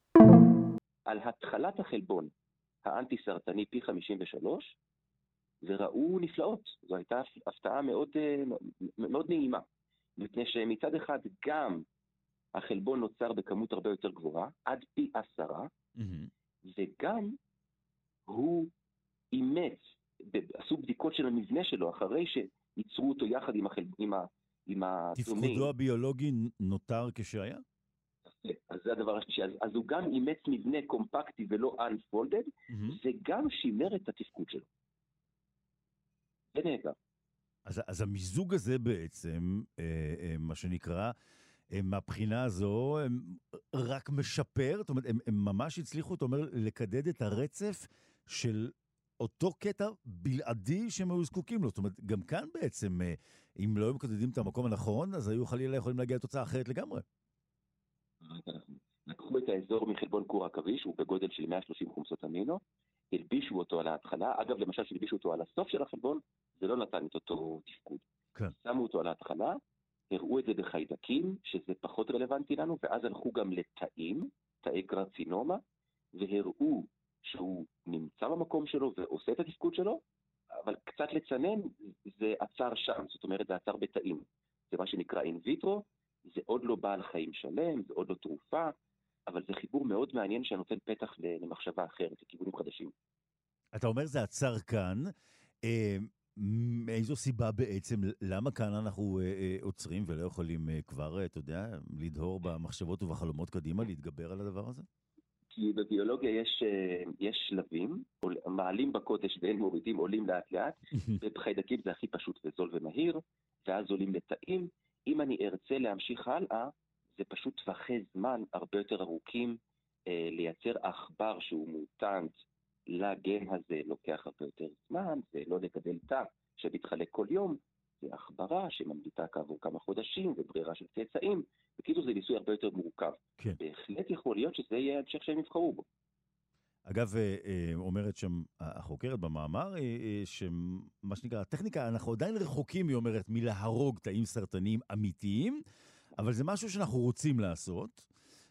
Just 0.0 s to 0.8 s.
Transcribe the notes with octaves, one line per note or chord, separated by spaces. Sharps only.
B2 F3 A3 A#3 E4